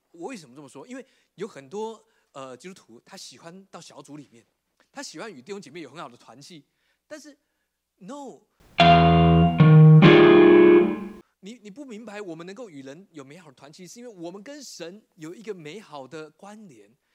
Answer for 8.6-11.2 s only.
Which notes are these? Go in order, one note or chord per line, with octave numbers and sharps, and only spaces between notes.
E2 F5
D#3
G3 A3 D#4 F4 G#4 D5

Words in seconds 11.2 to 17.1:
你你不明白，我们能够与人有美好的团契，是因为我们跟神有一个美好的关联。